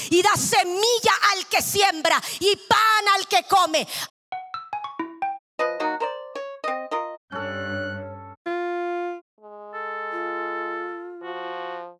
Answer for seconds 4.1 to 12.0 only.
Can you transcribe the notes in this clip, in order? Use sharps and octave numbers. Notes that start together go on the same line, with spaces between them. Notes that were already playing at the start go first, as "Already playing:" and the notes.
F#5
E6
G#5
C#6
E4
G5
F3 B4 D#5
F#3 A#3 D#4 F#4
A#4 C5 D5
C#5
C4 D#5
F4 A#4 D#5
G2 C#4 A4 C#5 F#6
F4
G#3
A4
F4
F3 F#4